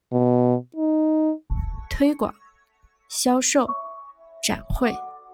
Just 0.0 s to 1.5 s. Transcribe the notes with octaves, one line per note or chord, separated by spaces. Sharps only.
B2
D#4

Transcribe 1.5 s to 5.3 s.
推广、销售、展会、